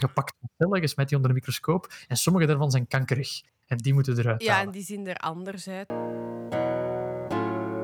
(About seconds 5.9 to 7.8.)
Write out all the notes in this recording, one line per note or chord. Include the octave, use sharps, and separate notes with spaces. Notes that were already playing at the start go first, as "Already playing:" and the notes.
Already playing: A#2 F3 A#3 D#4 G#4
E2 B2 F#3
A2 F#3 A3 C#4 F4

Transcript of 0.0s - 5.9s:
Gepakt cellen, je smijt die onder een microscoop en sommige daarvan zijn kankerig. En die moeten eruit Ja, halen. en die zien er anders uit.